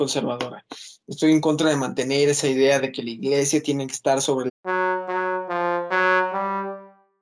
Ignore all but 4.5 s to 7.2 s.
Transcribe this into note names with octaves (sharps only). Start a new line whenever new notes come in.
F#3
F#3
F3
F#3
G3